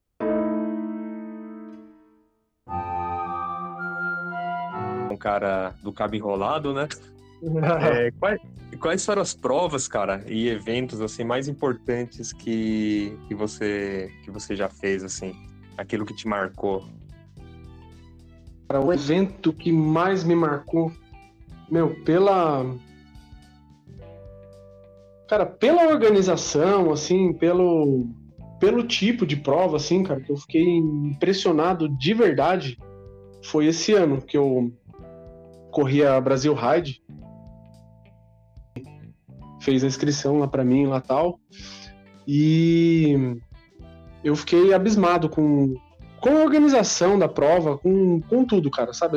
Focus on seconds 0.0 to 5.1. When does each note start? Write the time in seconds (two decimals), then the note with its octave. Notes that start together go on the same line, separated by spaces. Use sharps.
0.20 A3 D#4 E4
2.68 F2 G5 A5 D#6
3.25 F3 D6
3.79 F6
4.32 F5 B5
4.72 G#2 B2 F#4 A5 E6